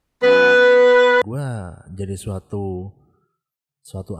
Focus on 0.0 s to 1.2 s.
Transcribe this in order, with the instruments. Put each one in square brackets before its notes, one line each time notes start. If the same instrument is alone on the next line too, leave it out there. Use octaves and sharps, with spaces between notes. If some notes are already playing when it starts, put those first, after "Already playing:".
[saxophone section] F#2 B3 B4